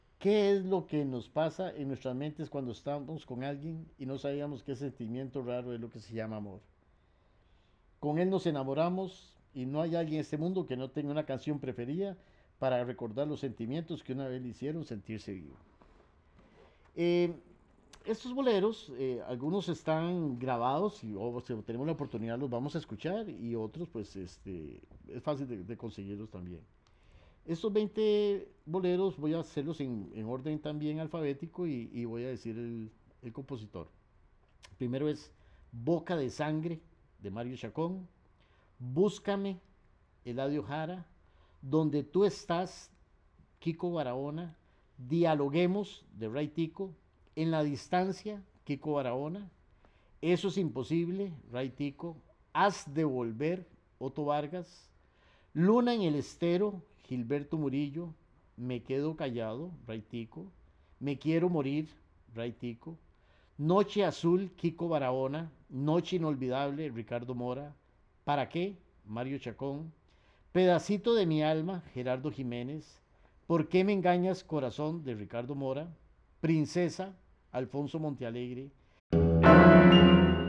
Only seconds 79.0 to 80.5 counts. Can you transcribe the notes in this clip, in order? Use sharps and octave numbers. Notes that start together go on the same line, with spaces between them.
E2
C#2 D#3 F3 F#3 C4 E5 F#6
E2 F7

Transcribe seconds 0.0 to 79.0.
qué es lo que nos pasa en nuestras mentes cuando estamos con alguien y no sabíamos qué sentimiento raro es lo que se llama amor. Con él nos enamoramos y no hay alguien en este mundo que no tenga una canción preferida para recordar los sentimientos que una vez le hicieron sentirse vivo. Eh, estos boleros, eh, algunos están grabados y o, si tenemos la oportunidad los vamos a escuchar y otros pues este, es fácil de conseguirlos también. Estos 20 boleros voy a hacerlos en, en orden también alfabético y, y voy a decir el, el compositor. Primero es Boca de Sangre de Mario Chacón, Búscame, Eladio Jara, Donde tú estás, Kiko Barahona, Dialoguemos de Ray Tico, En la distancia, Kiko Barahona, Eso es imposible, Ray Tico, Haz de volver, Otto Vargas, Luna en el estero, Gilberto Murillo, Me quedo callado, Ray Tico, Me quiero morir, Ray Tico, Noche Azul, Kiko Barahona, Noche Inolvidable, Ricardo Mora, ¿Para qué? Mario Chacón, Pedacito de mi alma, Gerardo Jiménez, ¿Por qué me engañas, corazón? de Ricardo Mora, Princesa, Alfonso Montealegre,